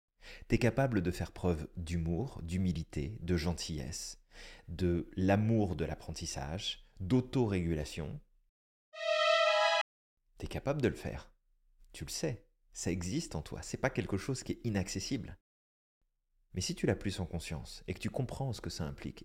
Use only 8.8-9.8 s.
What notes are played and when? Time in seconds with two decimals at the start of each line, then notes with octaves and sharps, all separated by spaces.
8.92 D#5 E5
9.41 G#5 B5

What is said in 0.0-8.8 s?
Tu es capable de faire preuve d'humour, d'humilité, de gentillesse, de l'amour de l'apprentissage, d'autorégulation.